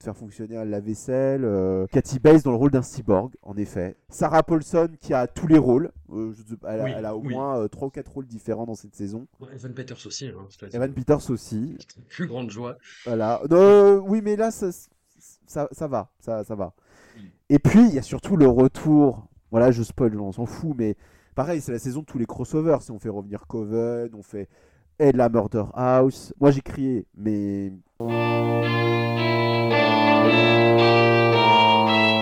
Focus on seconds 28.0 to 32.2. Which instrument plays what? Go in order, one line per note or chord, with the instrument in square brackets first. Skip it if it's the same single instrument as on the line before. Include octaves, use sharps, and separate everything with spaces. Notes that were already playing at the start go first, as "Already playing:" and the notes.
Already playing: [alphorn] A#2
[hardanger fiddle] D4
[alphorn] A#2 [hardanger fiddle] F4
[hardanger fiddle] E4
[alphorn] A2 [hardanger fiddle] D4
[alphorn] A#2 [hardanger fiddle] E4
[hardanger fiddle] G4
[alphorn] A2 [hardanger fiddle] A#4
[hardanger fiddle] E5